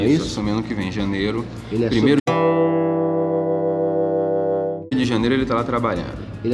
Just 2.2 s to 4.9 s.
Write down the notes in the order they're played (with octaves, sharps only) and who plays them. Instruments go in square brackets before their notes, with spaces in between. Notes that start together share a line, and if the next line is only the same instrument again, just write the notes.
[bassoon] G2 [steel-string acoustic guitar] E3